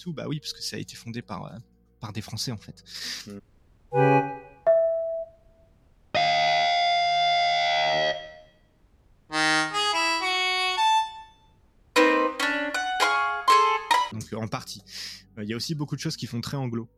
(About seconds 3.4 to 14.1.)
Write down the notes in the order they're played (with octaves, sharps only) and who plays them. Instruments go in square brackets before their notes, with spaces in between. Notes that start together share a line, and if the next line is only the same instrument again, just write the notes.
[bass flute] C#3 [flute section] G4 B4 G#5
[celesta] E5
[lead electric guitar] D#5 F5
[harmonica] D#3
G#4
E4
F#4
A5
[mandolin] A#3 C4 D#4 B4
C#4 D4
F#5
G#4 F5 B5 C#6
G#4 A4 C6
A#5 B5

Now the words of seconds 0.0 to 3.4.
tout. Bah oui, parce que ça a été fondé par par des Français en fait. Hmm.